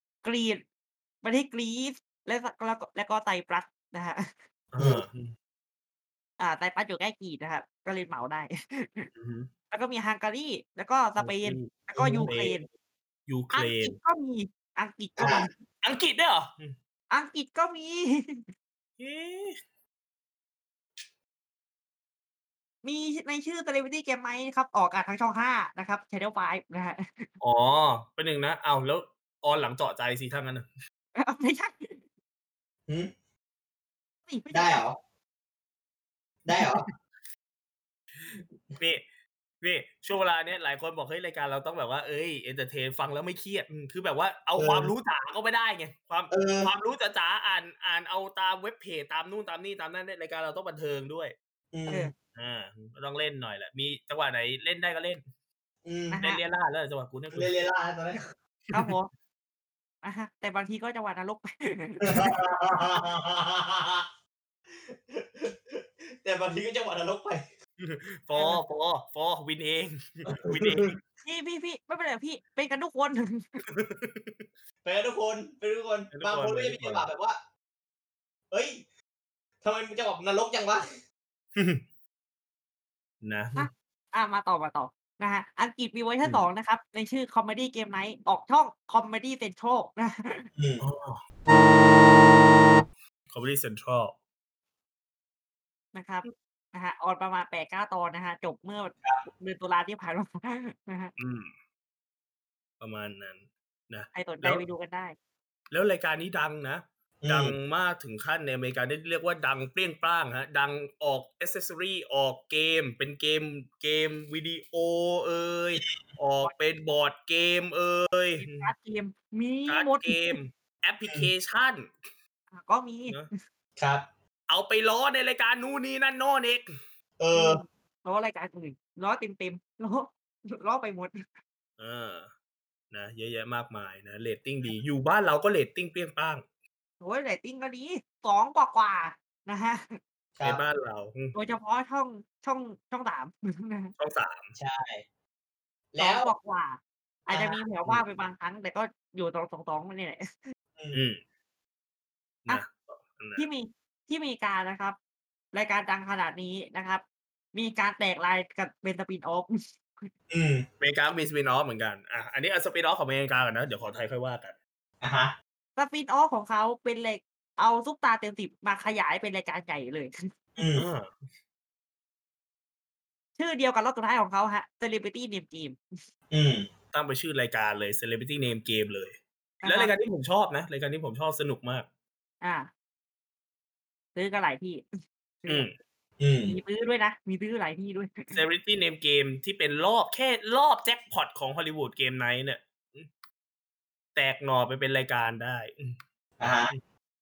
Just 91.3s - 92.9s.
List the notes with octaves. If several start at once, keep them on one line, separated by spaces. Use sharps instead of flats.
A2 D#3 A#5